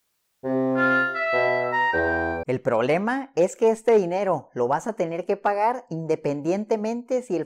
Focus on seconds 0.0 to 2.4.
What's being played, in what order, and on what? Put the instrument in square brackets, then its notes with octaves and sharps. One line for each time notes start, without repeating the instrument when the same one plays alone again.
[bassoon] C3
[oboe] F4
E5
[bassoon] B2
[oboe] A#5
[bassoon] E2 [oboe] G5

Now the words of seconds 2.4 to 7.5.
El problema es que este dinero lo vas a tener que pagar independientemente si el